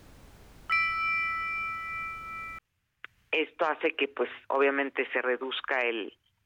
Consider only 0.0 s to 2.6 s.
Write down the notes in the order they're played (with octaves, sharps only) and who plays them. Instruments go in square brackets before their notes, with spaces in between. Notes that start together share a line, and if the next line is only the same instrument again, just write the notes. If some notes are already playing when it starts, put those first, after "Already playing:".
[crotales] E6 B6 D7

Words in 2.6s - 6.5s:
esto hace que, pues, obviamente se reduzca el,